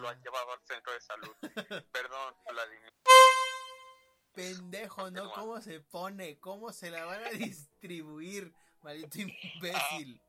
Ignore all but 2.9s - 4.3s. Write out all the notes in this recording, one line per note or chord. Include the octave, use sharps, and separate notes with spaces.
C5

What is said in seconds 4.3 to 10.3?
Pendejo, ¿no? ¿Cómo se pone? ¿Cómo se la van a distribuir? Maldito imbécil.